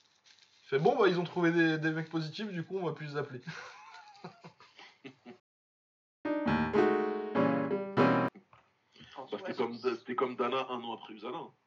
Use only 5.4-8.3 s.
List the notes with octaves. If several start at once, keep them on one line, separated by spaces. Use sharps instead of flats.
D4 D#4
D#2 A2
G#3 A3 D#4 F#4
A#2 C#3 E3 G3 C#4
G3
B2 E3 G3 A#3 C4 C#4